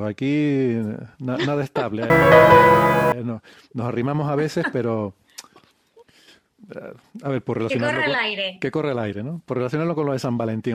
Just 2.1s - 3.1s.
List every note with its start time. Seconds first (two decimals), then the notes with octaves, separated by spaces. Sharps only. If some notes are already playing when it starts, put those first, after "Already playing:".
Already playing: C#2 C#3 E3 B4 E5
2.22 C#5
2.32 B4 D#5
2.50 B4